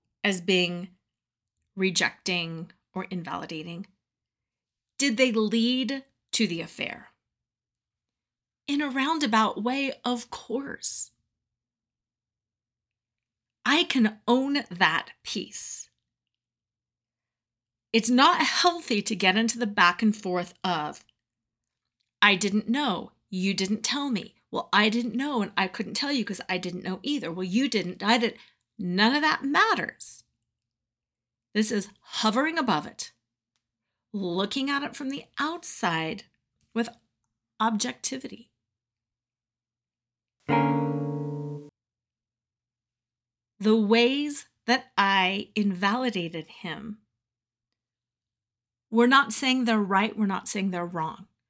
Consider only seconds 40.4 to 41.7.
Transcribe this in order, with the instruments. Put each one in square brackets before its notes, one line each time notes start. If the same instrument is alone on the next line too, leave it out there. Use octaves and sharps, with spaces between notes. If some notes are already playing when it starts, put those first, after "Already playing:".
[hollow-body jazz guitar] D3 A#3 C#4 A#4